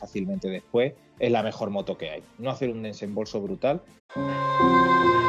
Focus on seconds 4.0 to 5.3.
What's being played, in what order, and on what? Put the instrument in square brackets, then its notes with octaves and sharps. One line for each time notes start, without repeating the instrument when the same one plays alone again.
[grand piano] C#3 [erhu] C5
[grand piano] F3 C4 F#4
A#2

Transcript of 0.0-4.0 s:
fácilmente después, es la mejor moto que hay. No hacer un desembolso brutal,